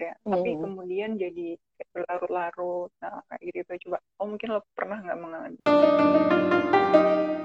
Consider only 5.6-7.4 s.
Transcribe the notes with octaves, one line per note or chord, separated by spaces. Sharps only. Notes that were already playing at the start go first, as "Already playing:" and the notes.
D4
D#4
D4
D#4
F4
F4
G4
D#4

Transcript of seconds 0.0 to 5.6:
ya tapi Hmm. kemudian jadi berlarut-larut nah kayak gitu coba oh mungkin lo pernah nggak mengalami